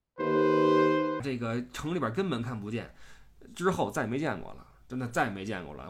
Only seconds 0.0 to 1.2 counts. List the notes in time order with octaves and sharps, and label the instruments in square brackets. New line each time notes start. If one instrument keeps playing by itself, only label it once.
[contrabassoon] D#2 [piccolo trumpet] B4 [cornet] C5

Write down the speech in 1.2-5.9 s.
这个城里边根本看不见，之后再没见过了，真的再没见过了。